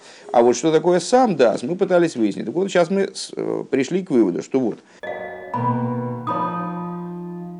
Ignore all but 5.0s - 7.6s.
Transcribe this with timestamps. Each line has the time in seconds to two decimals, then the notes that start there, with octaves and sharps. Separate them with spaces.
5.03 F#2 D#5 F5
5.54 B2 D#3 A#3 B5
6.27 F3 D#4 C#5 B5 D#6